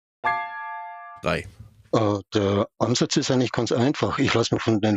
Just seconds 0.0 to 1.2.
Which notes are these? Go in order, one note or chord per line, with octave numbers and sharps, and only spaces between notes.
F5 A5 D6 G#6 C7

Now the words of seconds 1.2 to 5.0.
drei. Äh, der Ansatz ist eigentlich ganz einfach. Ich lasse mir von denen